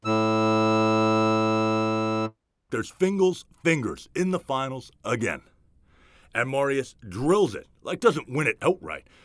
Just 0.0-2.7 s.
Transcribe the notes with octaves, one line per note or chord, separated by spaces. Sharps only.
A2 E6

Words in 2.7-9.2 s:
There's Fingal's Fingers in the finals again. And Mariusz drills it. Like, doesn't win it outright,